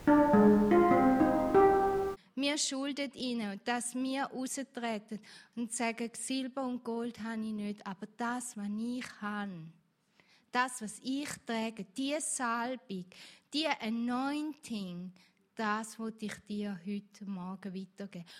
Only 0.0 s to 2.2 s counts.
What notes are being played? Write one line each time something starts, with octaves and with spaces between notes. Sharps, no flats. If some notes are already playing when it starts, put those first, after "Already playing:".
D4
G#3
F4
C4
D#4
G4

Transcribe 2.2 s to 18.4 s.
Wir schulden ihnen, dass wir raustreten und sagen, Silber und Gold habe ich nicht, aber das, was ich habe, das, was ich trage, die Salbung, die Anointing, das wollte ich dir heute Morgen weitergeben.